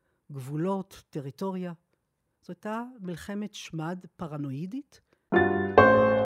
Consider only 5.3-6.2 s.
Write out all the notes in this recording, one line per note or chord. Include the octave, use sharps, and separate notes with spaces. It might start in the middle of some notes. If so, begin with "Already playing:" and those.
G2 F4 F#4 A6
A1 C5 F#5 C#6